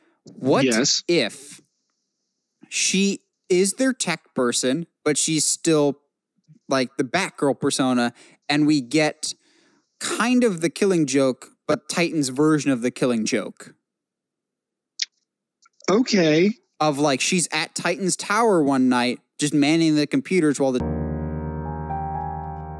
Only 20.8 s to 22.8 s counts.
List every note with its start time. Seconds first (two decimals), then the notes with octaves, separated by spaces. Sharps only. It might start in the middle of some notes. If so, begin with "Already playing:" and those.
Already playing: D#2 D3 F3 A#3
21.65 G#5
21.90 G5
22.15 G#5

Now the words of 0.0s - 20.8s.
What Yes. if she is their tech person, but she's still like the Batgirl persona, and we get kind of the killing joke, but Titan's version of the killing joke? Okay, Of like she's at Titan's tower one night, just manning the computers while the